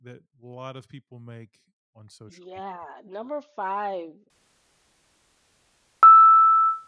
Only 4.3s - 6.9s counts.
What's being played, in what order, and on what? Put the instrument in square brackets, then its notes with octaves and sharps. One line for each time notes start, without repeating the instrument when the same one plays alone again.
[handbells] E6